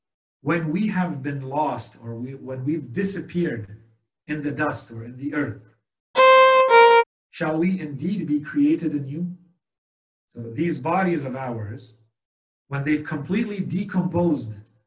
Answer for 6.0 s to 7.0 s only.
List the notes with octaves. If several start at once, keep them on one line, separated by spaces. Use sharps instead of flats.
C5
A#4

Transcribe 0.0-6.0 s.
when we have been lost or we, when we've disappeared in the dust or in the earth,